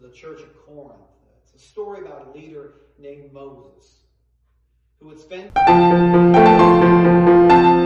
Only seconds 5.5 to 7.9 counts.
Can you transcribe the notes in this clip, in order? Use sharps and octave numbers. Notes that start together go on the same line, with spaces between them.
G5
F3 A5
F3
F3
A3 G5
A5
F3 C6
F3
F3
F3
C4 A5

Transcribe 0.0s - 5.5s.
the church of Corinth. It's a story about a leader named Moses who would spend